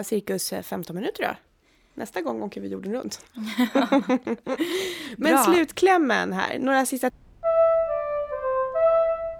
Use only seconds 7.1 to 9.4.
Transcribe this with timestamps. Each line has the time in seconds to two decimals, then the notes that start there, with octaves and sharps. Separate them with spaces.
7.44 E5
7.88 D5
8.32 C5
8.75 E5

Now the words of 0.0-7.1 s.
cirkus 15 minuter då. Nästa gång åker vi jorden runt. Men slutklämmen här, några sista